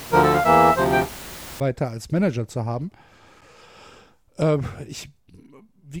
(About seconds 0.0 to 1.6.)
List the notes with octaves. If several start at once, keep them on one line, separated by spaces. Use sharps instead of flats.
D2 D3 F3 A#4
A4
F5
E2 E3 A#3 E5
D2 C3 F3 C5
G5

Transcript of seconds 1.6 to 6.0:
weiter als Manager zu haben. Äh, ich, wie